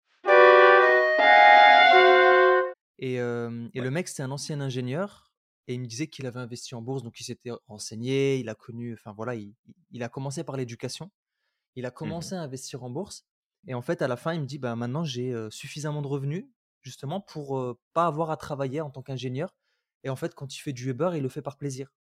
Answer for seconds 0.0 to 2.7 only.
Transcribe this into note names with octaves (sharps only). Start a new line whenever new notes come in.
F#4 G4 B4 D5
D#5
F5 F#5 G#5
F#4 C5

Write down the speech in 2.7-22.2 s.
et, le mec, c'était un ancien ingénieur et il me disait qu'il avait investi en bourse, donc il s'était renseigné, il a connu, enfin voilà, il, a commencé par l'éducation, il a mmh commencé à investir en bourse et en fait, à la fin, il me dit, bah maintenant j'ai suffisamment de revenus justement pour pas avoir à travailler en tant qu'ingénieur. Et en fait, quand il fait du Uber, il le fait par plaisir.